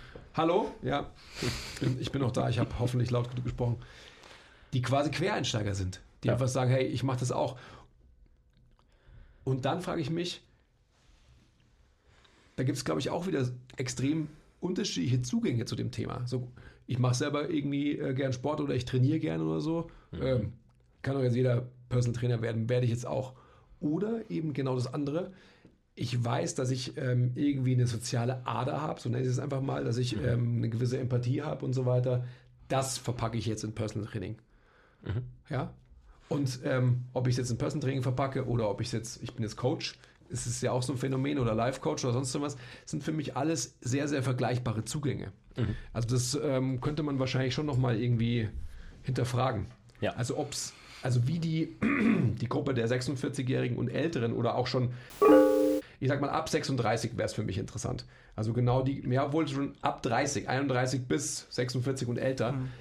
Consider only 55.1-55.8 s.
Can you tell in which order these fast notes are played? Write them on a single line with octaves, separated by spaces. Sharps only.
G#4 A4 D4 C5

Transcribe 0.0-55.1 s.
hallo, ja, ich bin, ich bin noch da, ich habe hoffentlich laut genug gesprochen, die quasi Quereinsteiger sind, die Ja. einfach sagen, hey, ich mache das auch. Und dann frage ich mich, da gibt es, glaube ich, auch wieder extrem unterschiedliche Zugänge zu dem Thema. So, ich mache selber irgendwie äh, gern Sport oder ich trainiere gerne oder so. Ähm, kann doch jetzt jeder Personal Trainer werden, werde ich jetzt auch. Oder eben genau das andere. Ich weiß, dass ich ähm, irgendwie eine soziale Ader habe, so nenne ich es einfach mal, dass ich ähm, eine gewisse Empathie habe und so weiter. Das verpacke ich jetzt in Personal Training. Ja. Und ähm, ob ich es jetzt in Personal Training verpacke oder ob ich jetzt, ich bin jetzt Coach, ist es ja auch so ein Phänomen oder Life Coach oder sonst was, sind für mich alles sehr, sehr vergleichbare Zugänge. Also das ähm, könnte man wahrscheinlich schon nochmal irgendwie hinterfragen. Ja. Also ob's, also wie die, die Gruppe der 46-Jährigen und Älteren oder auch schon,